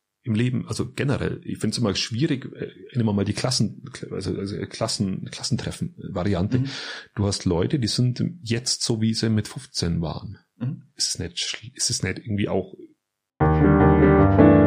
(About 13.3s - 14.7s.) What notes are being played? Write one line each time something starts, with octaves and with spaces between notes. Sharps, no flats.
D#2
D3 G3
D#2
D3 G3
G2
E3 A3 D4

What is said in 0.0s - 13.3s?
Im Leben, also generell, ich finde es immer schwierig, äh, wir mal die Klassen, also, also Klassen, Klassentreffen-Variante. Mhm. Du hast Leute, die sind jetzt so, wie sie mit 15 waren. Mhm. Ist es nicht, ist es nicht irgendwie auch